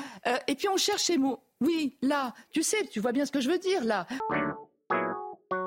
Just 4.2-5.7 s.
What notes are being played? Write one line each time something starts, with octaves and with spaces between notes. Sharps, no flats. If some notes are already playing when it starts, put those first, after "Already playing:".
Already playing: A4
D#2 D3 F#3 A3 D4
A#2 F#3 B3 E4 F#4 G#4
F#3 F#4